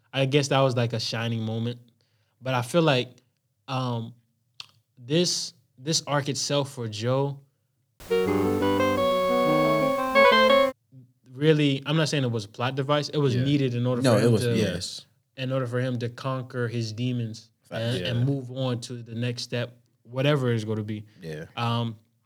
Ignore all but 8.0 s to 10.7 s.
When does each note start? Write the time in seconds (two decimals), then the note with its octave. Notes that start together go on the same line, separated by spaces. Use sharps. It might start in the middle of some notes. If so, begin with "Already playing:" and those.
8.09 F#3 A#4
8.26 G2 G#4
8.43 B3 A4
8.60 G2 B4
8.78 B3 C5
8.95 F#3 C#5
9.12 F#3
9.29 B3
9.46 D#3
9.64 A3
9.80 C4
9.97 C4
10.14 A3 C#5
10.25 B4
10.31 A3 C5
10.48 C4 C#5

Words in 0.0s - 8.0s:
I guess, that was like a shining moment. But I feel like um, this this arc itself for Joe